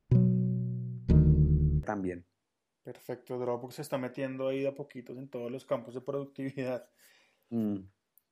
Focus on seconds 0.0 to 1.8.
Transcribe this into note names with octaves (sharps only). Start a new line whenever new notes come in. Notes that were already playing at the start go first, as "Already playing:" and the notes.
B2 F#3
D1 D2 D#3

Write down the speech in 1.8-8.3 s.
también. Perfecto, Dropbox se está metiendo ahí de a poquitos en todos los campos de productividad. Mm.